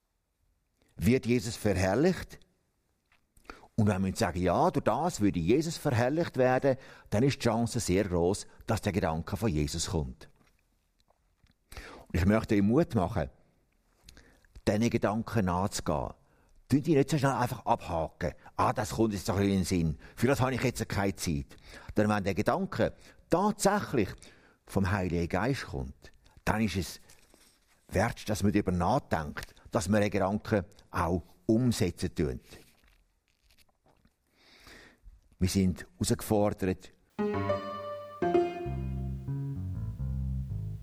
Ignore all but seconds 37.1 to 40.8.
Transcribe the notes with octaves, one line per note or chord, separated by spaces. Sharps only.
G#3
G2
D5
F3
F4
C2
C#3
F#2
A1
C2
G#1